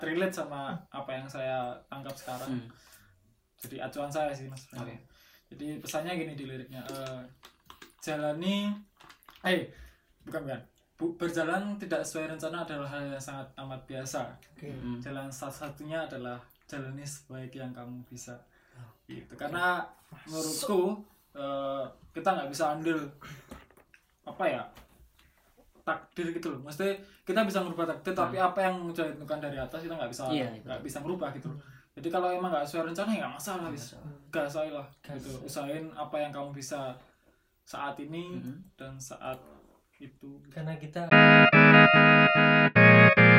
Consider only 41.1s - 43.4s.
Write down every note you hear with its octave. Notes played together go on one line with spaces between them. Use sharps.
D#3 G#3 B3 D#5 F5
D#3 G#3 B3 D5 E5
D#5 F5
D#3 G#3 B3
D#3 G#3 B3
A#2 F3 G#3 C#5 D#5
A#2 F3 G#3 C5 D5